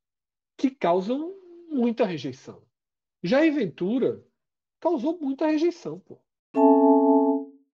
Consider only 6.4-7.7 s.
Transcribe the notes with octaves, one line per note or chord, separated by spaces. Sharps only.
C4 C#4 A4 E5 G#5 A5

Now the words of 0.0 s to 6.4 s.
que causam muita rejeição. Em Ventura causou muita rejeição, pô.